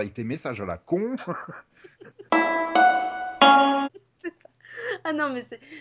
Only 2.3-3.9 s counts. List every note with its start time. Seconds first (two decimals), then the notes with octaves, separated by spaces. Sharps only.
2.32 E4
2.75 F#5
3.42 C#4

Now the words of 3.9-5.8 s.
Ah non, mais c'est.